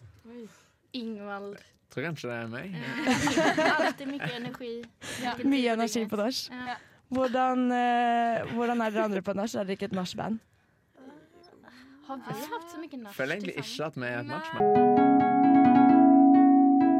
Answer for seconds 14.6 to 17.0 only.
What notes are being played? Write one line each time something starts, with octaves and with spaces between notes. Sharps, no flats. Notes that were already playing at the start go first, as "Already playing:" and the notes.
Already playing: G#3 F#5
B3
C#4
C#4
E4
C#4
B3
C#4
E4
F#4
E4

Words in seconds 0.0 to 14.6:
Ingvald. Tror kanskje det er meg. Alltid mye energi. Mycket Mye energi på nach. Ja. Hvordan, eh, hvordan er dere andre på nach? Er dere ikke et nachband? Har vi hatt så mye nach Føler egentlig ikke at vi er et.